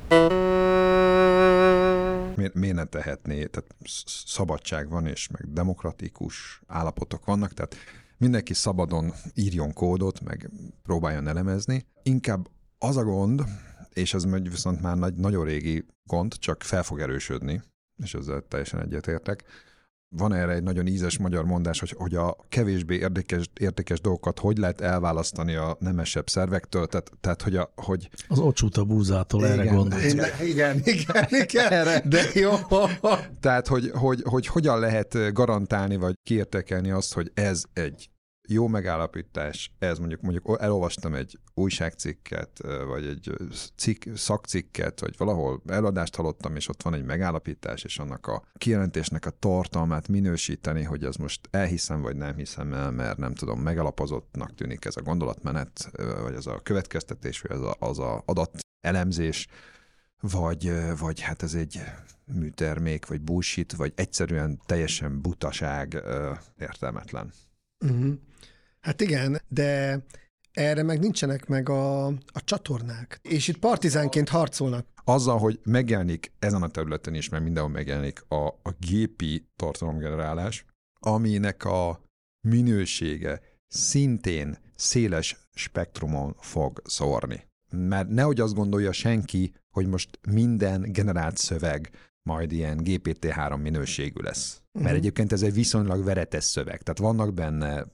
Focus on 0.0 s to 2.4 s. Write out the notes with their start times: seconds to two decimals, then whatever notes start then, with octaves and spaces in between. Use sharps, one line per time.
0.11 E3
0.30 F#3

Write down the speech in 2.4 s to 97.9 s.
miért, miért ne tehetné, tehát szabadság van, és meg demokratikus állapotok vannak, tehát mindenki szabadon írjon kódot, meg próbáljon elemezni. Inkább az a gond, és ez viszont már nagy, nagyon régi gond, csak fel fog erősödni, és ezzel teljesen egyetértek. Van erre egy nagyon ízes magyar mondás, hogy, hogy a kevésbé érdekes, értékes dolgokat hogy lehet elválasztani a nemesebb szervektől, tehát, tehát hogy, a, hogy... Az ocsúta búzától igen, erre gondolsz. Igen, igen, igen, igen erre. de jó. Tehát, hogy, hogy, hogy hogyan lehet garantálni, vagy kiértekelni azt, hogy ez egy jó megállapítás, ez mondjuk, mondjuk elolvastam egy újságcikket, vagy egy cikk, szakcikket, vagy valahol eladást hallottam, és ott van egy megállapítás, és annak a kijelentésnek a tartalmát minősíteni, hogy ez most elhiszem, vagy nem hiszem el, mert nem tudom, megalapozottnak tűnik ez a gondolatmenet, vagy ez a következtetés, vagy az a, az a adat elemzés, vagy, vagy hát ez egy műtermék, vagy bullshit, vagy egyszerűen teljesen butaság, értelmetlen. Uh-huh. Hát igen, de erre meg nincsenek meg a, a csatornák. És itt partizánként harcolnak. Azzal, hogy megjelenik ezen a területen is, mert mindenhol megjelenik a, a gépi tartalomgenerálás, aminek a minősége szintén széles spektrumon fog szórni. Mert nehogy azt gondolja senki, hogy most minden generált szöveg majd ilyen GPT-3 minőségű lesz. Uh-huh. Mert egyébként ez egy viszonylag veretes szöveg, tehát vannak benne